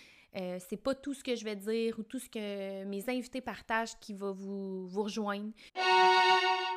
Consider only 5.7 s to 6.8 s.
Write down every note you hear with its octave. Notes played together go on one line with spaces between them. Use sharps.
F#4 A#5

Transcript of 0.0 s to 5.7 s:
Euh, c'est pas tout ce que je vais dire ou tout ce que mes invités partagent qui va vous, vous rejoindre.